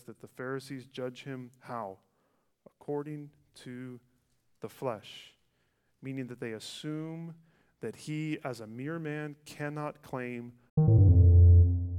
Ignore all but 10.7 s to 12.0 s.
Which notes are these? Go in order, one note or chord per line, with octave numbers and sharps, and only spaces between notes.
D#3
A2
G2
F2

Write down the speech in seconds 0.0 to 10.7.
that the Pharisees judge him how? According to the flesh, meaning that they assume that he, as a mere man, cannot claim